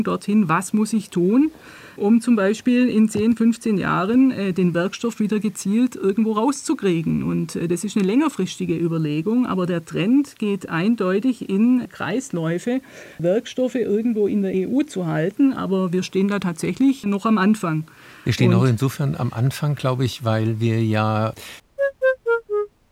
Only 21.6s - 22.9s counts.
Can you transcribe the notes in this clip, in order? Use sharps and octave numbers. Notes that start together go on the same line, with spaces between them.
C#5
C5
A#4
G#4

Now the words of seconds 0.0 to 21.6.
dorthin, was muss ich tun, um zum Beispiel in 10, 15 Jahren äh, den Werkstoff wieder gezielt irgendwo rauszukriegen. Und äh, das ist eine längerfristige Überlegung, aber der Trend geht eindeutig in Kreisläufe, Werkstoffe irgendwo in der EU zu halten. Aber wir stehen da tatsächlich noch am Anfang. Wir stehen Und auch insofern am Anfang, glaube ich, weil wir ja